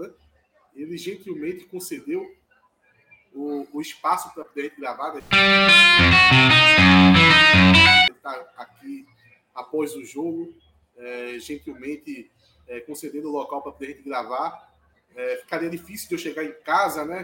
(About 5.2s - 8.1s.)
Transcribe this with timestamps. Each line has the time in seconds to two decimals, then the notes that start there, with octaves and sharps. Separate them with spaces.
5.33 G3
5.69 F4
5.99 F2
6.12 F#4
6.31 C3
6.51 D#4
6.78 F#2
7.16 E3
7.30 D#4
7.53 F#2
7.75 E4
7.87 F#5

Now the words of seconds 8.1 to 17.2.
ele está aqui após o jogo, é, gentilmente é, concedendo o local para poder gravar. É, ficaria difícil de eu chegar em casa, né?